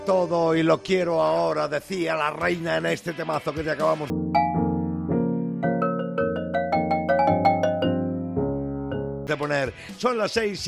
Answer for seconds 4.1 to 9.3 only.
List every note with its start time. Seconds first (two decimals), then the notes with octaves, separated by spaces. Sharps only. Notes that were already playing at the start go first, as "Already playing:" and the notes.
Already playing: F2 D#3 A#3
4.35 F5 G#5
4.54 F2 D#3 A#3
5.08 C#3 F3 A#3
5.63 C#3 F3 A#3 C#5 F5
5.82 A#4 C#5
5.99 C5
6.18 F2 D#3 A#3 A#4 C#5
6.36 C5 D#5
6.54 C#5 F5
6.72 F2 D#3 A#3 D#5 G5
6.91 D#5 G5
7.09 C#5 F5
7.19 G#5
7.27 G2 F3 C4 D#5 G5
7.45 D#5 G5
7.63 C5 D#5
7.82 G2 F3 C4 C5
8.36 C#2 C#3 G#3 C#4
8.92 C#2 C#3 G#3 C#4 C5